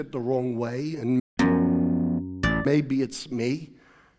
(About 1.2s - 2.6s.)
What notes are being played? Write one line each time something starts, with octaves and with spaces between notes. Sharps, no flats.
F#2 F3 B3
A1 D5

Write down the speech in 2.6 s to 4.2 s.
maybe it's me.